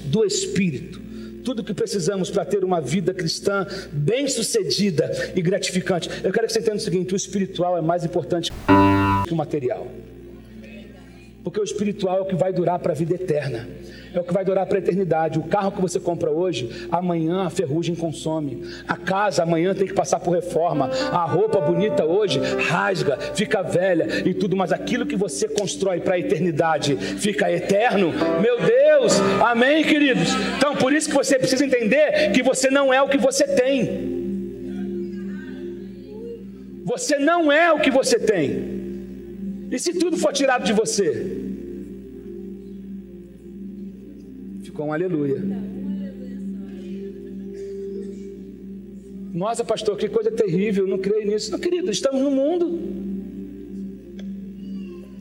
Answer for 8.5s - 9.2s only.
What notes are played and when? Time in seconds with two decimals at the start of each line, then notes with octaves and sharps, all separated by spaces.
8.69 G2